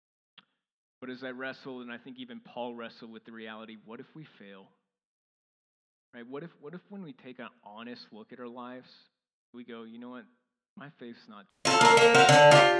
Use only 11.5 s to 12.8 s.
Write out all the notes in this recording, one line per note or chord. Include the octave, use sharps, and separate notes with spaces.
F4 A4
A#3 A#4
A#3
F#4 A#4 C5 F5
D3
F4 G4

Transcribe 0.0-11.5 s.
But as I wrestled, and I think even Paul wrestled with the reality what if we fail? Right? What if, what if when we take an honest look at our lives, we go, you know what? My faith's not